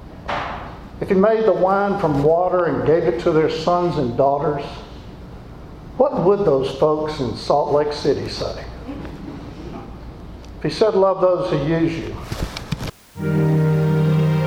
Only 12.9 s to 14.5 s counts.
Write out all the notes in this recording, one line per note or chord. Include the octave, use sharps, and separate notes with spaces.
F#2 D#3 G3 A#4
C5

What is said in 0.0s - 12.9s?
If he made the wine from water and gave it to their sons and daughters, what would those folks in Salt Lake City say? If he said, Love those who use you